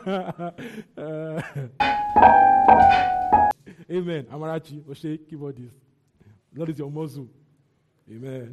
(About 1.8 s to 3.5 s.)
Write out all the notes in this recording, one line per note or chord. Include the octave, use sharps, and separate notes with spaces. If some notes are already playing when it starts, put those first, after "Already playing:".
Already playing: G#5
G#5
G5
G5
F#5
G#5